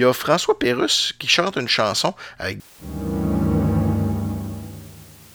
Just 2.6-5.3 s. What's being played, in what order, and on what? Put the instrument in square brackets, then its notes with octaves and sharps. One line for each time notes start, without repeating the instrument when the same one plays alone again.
[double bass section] D2 G2 D#3 E3 G3 C#4